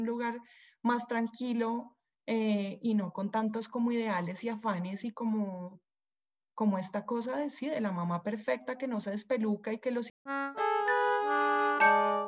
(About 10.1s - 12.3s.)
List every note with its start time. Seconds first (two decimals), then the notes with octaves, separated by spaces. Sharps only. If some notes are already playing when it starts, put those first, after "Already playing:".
10.28 C#4
10.57 G#4 A4
10.88 B4 A6
11.25 D4
11.80 G#3 D5 A5 G6 C#7